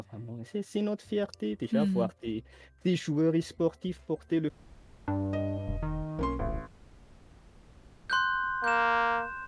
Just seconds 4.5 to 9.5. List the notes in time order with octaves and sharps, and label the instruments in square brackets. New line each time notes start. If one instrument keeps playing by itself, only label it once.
[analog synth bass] G2 [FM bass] D4
[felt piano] D#5
[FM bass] E1
[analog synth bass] D#3
[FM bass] B1 [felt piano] A#3 C#4 C6
[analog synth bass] D1 [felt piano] A1
[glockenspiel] C6 F#6 G6
[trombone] A#3 [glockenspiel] G6 E7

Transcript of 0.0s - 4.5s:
vraiment. C'est notre fierté, déjà, Mhm. voir des, des joueurs e-sportifs porter le